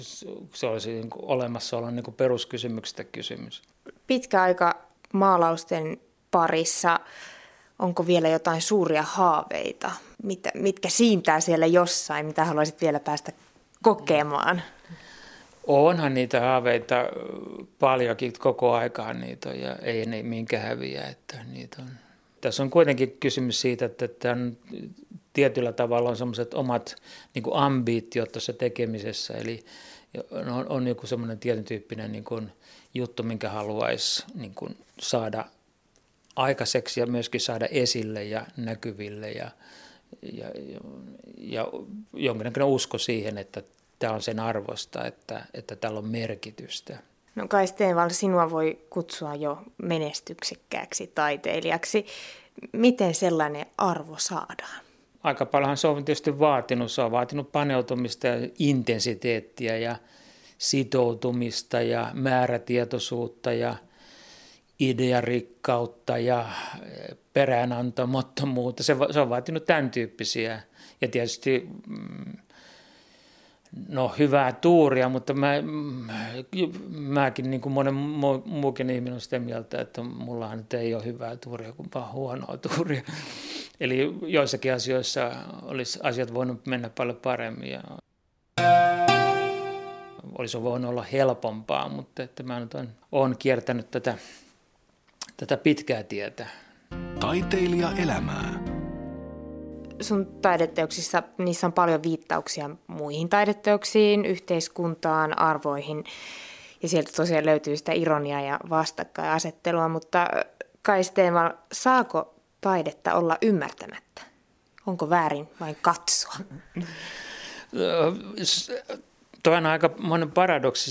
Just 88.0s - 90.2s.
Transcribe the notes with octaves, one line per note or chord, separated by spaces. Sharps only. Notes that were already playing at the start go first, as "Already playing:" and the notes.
F3
G4